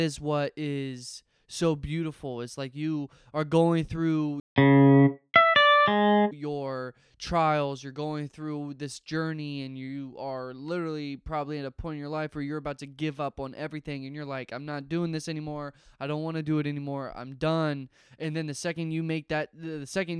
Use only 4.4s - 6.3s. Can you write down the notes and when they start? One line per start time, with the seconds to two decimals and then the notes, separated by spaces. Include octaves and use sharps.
4.58 C#3
5.36 E5
5.56 D5
5.88 G#3